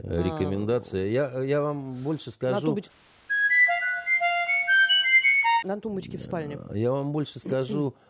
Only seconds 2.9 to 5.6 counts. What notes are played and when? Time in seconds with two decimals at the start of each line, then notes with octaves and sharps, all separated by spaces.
3.30 G#6
3.50 B6
3.68 F5
3.81 F#6
4.06 C7
4.20 F5
4.48 C#7
4.68 G6
4.89 F#7
5.04 C7
5.23 C#7
5.44 A#5